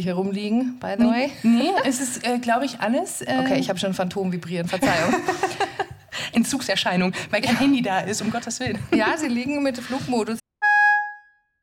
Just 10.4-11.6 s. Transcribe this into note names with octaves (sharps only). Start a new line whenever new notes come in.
G#5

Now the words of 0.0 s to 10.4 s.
hier rumliegen, by the nee, way. Nee, es ist, äh, glaube ich, alles. Äh okay, ich habe schon Phantom vibrieren, Verzeihung. Entzugserscheinung, weil kein Handy da ist, um Gottes Willen. Ja, sie liegen mit Flugmodus